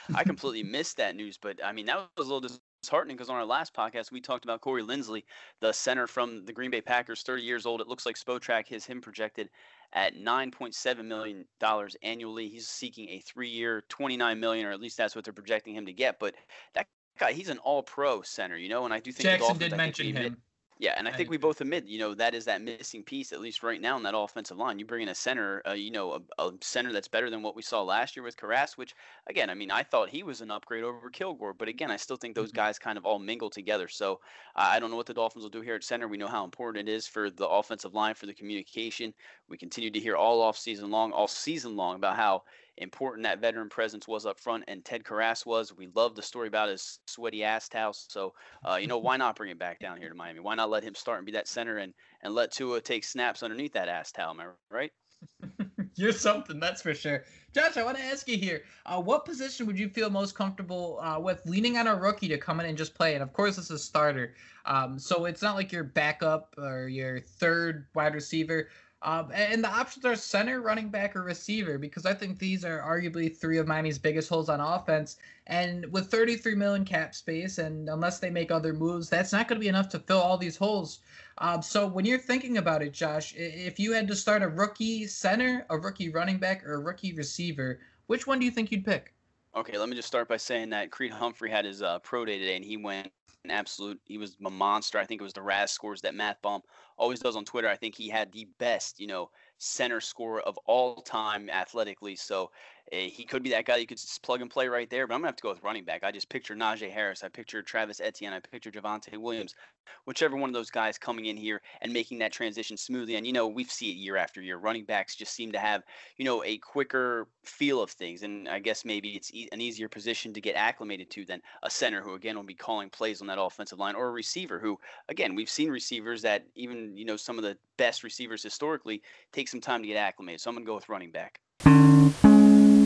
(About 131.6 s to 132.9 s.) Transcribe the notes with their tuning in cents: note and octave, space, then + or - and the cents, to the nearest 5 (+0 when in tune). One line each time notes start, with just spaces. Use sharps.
D3 +35 C#4 +0
G#3 +25 C#4 +0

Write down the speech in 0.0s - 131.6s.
I completely missed that news. But I mean, that was a little disheartening because on our last podcast we talked about Corey Linsley, the center from the Green Bay Packers, 30 years old. It looks like Spotrac has him projected at 9.7 million dollars annually. He's seeking a three-year, 29 million, or at least that's what they're projecting him to get. But that guy, he's an All-Pro center, you know, and I do think Jackson did mention him. Yeah, and I think we both admit, you know, that is that missing piece, at least right now in that offensive line. You bring in a center, uh, you know, a, a, center that's better than what we saw last year with Karras, which, again, I mean, I thought he was an upgrade over Kilgore, but again, I still think those mm-hmm. guys kind of all mingle together. So uh, I don't know what the Dolphins will do here at center. We know how important it is for the offensive line, for the communication. We continue to hear all off season long, all season long about how important that veteran presence was up front, and Ted Karras was. We love the story about his sweaty ass towel. So, uh, you know, why not bring him back down here to Miami? Why not let him start and be that center and and let Tua take snaps underneath that ass towel? Am I right? You're something, that's for sure. Josh, I want to ask you here: uh, what position would you feel most comfortable uh, with leaning on a rookie to come in and just play? And of course, is a starter, um, so it's not like your backup or your third wide receiver. Um, and the options are center, running back, or receiver because I think these are arguably three of Miami's biggest holes on offense. And with 33 million cap space, and unless they make other moves, that's not going to be enough to fill all these holes. Um, so when you're thinking about it, Josh, if you had to start a rookie center, a rookie running back, or a rookie receiver, which one do you think you'd pick? Okay, let me just start by saying that Creed Humphrey had his uh, pro day today, and he went absolute. He was a monster. I think it was the RAS scores that Matt Bump always does on Twitter. I think he had the best, you know, center score of all time athletically. So Eh, he could be that guy you could just plug and play right there. But I'm gonna have to go with running back. I just picture Najee Harris. I picture Travis Etienne. I picture Javonte Williams. Whichever one of those guys coming in here and making that transition smoothly. And you know we see it year after year. Running backs just seem to have you know a quicker feel of things. And I guess maybe it's e- an easier position to get acclimated to than a center who again will be calling plays on that offensive line or a receiver who again we've seen receivers that even you know some of the best receivers historically take some time to get acclimated. So I'm gonna go with running back.